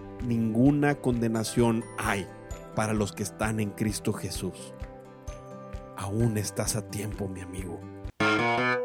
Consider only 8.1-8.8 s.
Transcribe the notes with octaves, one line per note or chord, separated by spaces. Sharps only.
G#2
A#2
B2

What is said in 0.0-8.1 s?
ninguna condenación hay para los que están en Cristo Jesús. Aún estás a tiempo, mi amigo.